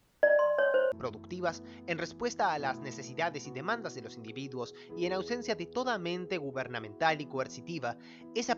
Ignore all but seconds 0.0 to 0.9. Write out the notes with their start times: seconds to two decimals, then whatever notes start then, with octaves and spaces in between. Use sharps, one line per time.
0.23 D5
0.39 C6
0.58 C#5
0.74 C5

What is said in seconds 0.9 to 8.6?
productivas en respuesta a las necesidades y demandas de los individuos y en ausencia de toda mente gubernamental y coercitiva, esa